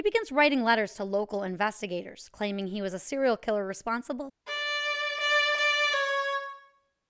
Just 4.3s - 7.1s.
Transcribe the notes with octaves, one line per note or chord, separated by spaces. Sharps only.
D5
D5
D5
C#5